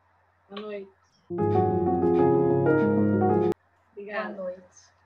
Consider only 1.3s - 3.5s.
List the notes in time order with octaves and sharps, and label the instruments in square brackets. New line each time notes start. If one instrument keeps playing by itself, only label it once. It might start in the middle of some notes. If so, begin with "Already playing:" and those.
Already playing: [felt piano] F3
[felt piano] G#1 [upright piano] G#4
[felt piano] F#2 [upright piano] F#4
[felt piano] F3
[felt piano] C4 [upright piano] F#4
[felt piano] F3 [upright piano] G#4
[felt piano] C#3 [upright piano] G#4
[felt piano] F3
C#3
[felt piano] D#4 [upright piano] A#4
[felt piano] G#2
G#2
F#3
[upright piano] F#4
[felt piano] F3 [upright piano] G#4